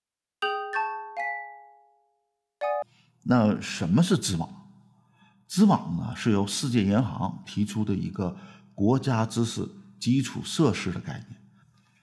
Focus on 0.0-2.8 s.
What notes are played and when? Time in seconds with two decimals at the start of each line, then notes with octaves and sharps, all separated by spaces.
0.42 G#4 G5 D#6 G6 F7 F#7
0.73 A5 C#6 G6 A6
1.17 F5 G#5 B6
2.61 D5 F#5 G#5 D#6